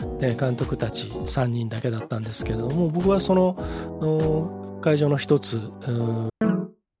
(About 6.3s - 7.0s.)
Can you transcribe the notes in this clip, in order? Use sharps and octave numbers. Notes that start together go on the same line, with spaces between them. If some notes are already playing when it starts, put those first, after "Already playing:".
E3 F#3 G#3 A3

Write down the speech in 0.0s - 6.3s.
え監督たち3人だけだったんですけれども僕はその会場の一つ